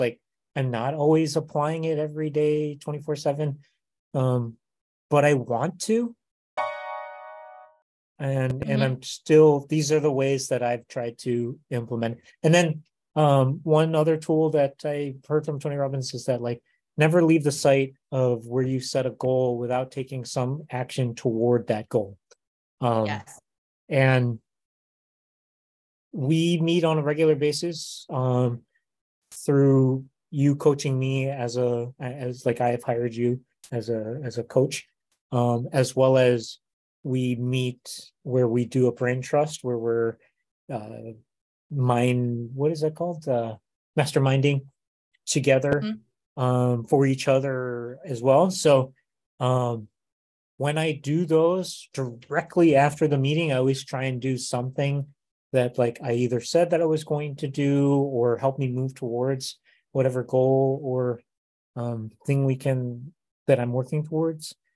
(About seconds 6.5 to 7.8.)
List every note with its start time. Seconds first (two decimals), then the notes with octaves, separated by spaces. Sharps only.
6.57 D5 D#5 F#5 G#5 A#5 C#6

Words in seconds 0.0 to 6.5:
Like I'm not always applying it every day, 24 seven. Um, but I want to